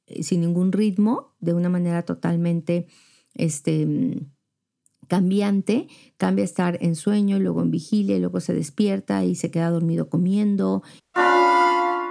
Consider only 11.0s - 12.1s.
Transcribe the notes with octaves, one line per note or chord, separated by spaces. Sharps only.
C#4 D4 F4 F5 B5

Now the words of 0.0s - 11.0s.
sin ningún ritmo, de una manera totalmente este, cambiante, cambia estar en sueño luego en vigilia y luego se despierta y se queda dormido comiendo